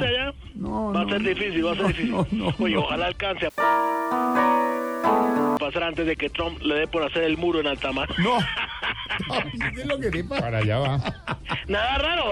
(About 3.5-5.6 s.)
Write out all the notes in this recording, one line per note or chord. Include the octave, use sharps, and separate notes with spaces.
E4 A#4 D5
B3
B4 C#5 D5 A#5
G#3 A3 B3 E4
D3